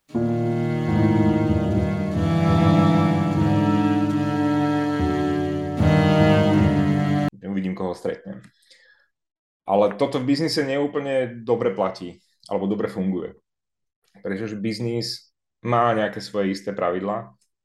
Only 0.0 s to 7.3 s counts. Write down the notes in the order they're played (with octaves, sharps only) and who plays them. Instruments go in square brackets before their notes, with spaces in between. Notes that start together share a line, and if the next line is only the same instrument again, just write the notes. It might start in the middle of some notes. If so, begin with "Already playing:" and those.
[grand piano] A#2 [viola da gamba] D#3
[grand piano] G#2
A2
G#2
G2
F#2
[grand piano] G2 [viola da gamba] D#3
[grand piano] G2 [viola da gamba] D3 E3
[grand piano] G2
G#2
[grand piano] G#2 [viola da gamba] D3
[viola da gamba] D3
[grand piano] F#2
[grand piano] G2 [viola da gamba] D#3
[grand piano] G#2
[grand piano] G2 [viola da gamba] D3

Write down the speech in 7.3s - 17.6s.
uvidím, koho stretnem. Ale toto v biznise neúplne dobre platí, alebo dobre funguje. Pretože biznis má nejaké svoje isté pravidlá